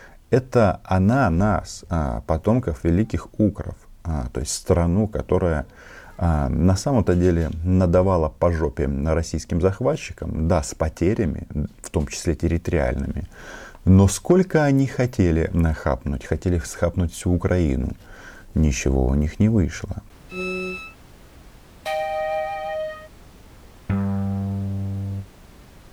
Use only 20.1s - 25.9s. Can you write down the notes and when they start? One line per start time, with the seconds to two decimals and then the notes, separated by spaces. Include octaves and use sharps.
20.32 F#3 E6
21.86 D#5 G5
23.89 G2 G3